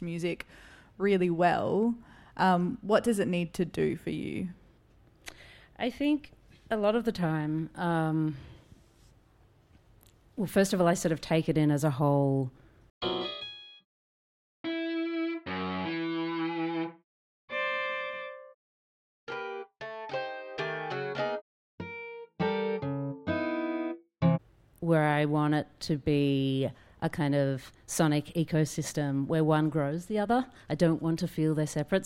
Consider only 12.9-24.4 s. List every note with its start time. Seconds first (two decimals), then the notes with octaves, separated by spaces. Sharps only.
13.02 B2 F#3 A#3 C4 E4 F4
13.21 G#4 D5 E5
13.41 G#5
14.65 E4
15.47 F#2
15.85 E3
17.50 C5 D5
19.28 A#3 G4 B4
19.81 A3
20.09 D#4 G4 C5
20.58 D#3 A3 G4 G#5
20.90 C#3 F#3 F#4
21.15 A#3 B3 D#4 G#4
21.80 A#4
22.40 G3 G4 A4 A#4 D5
22.82 C#3
23.27 B3 D#4 E4
24.22 C3 E3